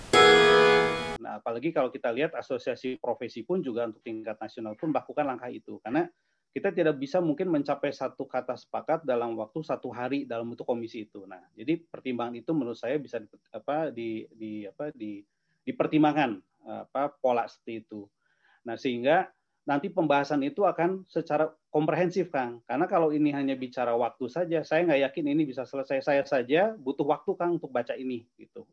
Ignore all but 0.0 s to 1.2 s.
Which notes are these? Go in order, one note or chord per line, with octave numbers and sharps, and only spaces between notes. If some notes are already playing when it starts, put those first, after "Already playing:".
E3 A#3 B3 G#4 A#4 F#5 E6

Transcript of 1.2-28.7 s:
Nah, apalagi kalau kita lihat asosiasi profesi pun juga untuk tingkat nasional pun melakukan langkah itu karena kita tidak bisa mungkin mencapai satu kata sepakat dalam waktu satu hari dalam bentuk komisi itu. Nah, jadi pertimbangan itu menurut saya bisa apa di di apa di dipertimbangkan apa pola seperti itu. Nah, sehingga nanti pembahasan itu akan secara komprehensif, Kang. Karena kalau ini hanya bicara waktu saja, saya nggak yakin ini bisa selesai. Saya saja butuh waktu, Kang, untuk baca ini gitu.